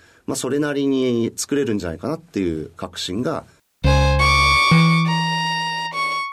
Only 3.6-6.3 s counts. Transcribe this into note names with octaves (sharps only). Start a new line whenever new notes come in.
C#2 C5 G#5
C#6 D6
E3
A#5
C#6